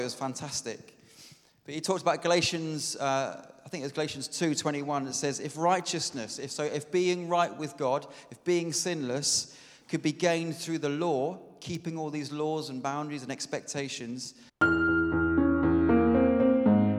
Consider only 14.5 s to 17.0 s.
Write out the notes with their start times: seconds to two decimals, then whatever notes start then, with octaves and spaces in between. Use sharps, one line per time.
14.61 E2 F6
14.87 E2
15.12 E2
15.37 C#4
15.63 E2
15.89 A#3
16.14 C4
16.40 C4
16.66 G#2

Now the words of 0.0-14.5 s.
It was fantastic. But he talked about Galatians, uh, I think it was Galatians 2.21. It says, if righteousness, if so, if being right with God, if being sinless could be gained through the law, keeping all these laws and boundaries and expectations,